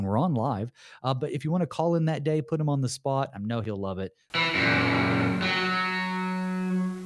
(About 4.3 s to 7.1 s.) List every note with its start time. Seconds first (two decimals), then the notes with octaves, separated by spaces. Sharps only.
4.35 E3
4.55 F#2 A#2
5.42 F#3